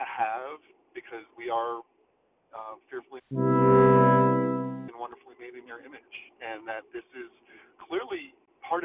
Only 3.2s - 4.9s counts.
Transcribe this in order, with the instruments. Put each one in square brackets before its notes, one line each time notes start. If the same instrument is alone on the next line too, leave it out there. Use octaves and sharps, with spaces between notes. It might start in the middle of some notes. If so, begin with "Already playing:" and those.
[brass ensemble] C3 G3 B3 E4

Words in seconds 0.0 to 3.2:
have because we are uh, fearfully